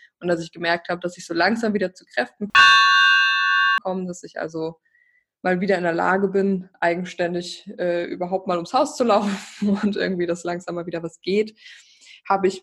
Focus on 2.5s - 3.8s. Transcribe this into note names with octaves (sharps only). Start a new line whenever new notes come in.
C#6 F#6 G6 A6 E7 F7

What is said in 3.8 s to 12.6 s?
komme, dass ich also mal wieder in der Lage bin, eigenständig äh, überhaupt mal ums Haus zu laufen und irgendwie, dass langsam mal wieder was geht, habe ich